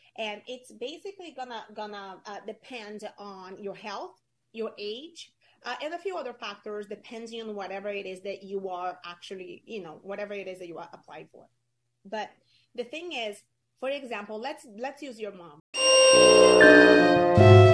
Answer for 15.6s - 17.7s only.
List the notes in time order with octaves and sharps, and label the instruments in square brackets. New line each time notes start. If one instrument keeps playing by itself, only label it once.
[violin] C5 F7
[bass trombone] B1
[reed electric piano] D4 G6 A6 [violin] D#5
[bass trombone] F3
[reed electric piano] G#2 B2 F#4 [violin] E5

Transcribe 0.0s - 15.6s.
and it's basically gonna gonna uh, depend on your health, your age, uh, and a few other factors depending on whatever it is that you are actually, you know, whatever it is that you are applied for. But the thing is, for example, let's let's use your mom.